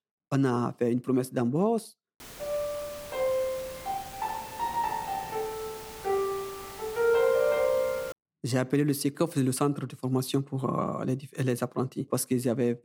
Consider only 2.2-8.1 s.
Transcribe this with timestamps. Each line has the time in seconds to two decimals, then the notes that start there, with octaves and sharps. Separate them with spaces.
2.39 D5
3.12 C5
3.86 G5
4.22 A5
4.59 A#5
4.74 A#5
4.84 A5
5.07 G5
5.32 A4
6.05 G4
6.79 A4
6.96 A#4
7.14 C5
7.34 D5
7.51 C5